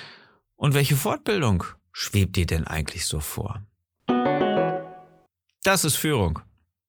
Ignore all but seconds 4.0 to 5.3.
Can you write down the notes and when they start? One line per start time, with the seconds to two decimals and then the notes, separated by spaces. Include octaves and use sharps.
4.09 B3 F#4
4.25 D3 D4 C#5
4.41 G#3 F#4
4.56 E3 C#5